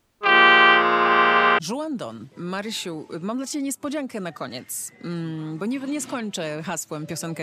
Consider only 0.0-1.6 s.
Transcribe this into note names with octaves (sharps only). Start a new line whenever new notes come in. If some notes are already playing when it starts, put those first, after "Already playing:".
A#2 F3 G#3 G4
G4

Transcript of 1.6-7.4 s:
Don, Marysiu, mam dla Ciebie niespodziankę na koniec, mm, bo nie, nie skończę hasłem piosenka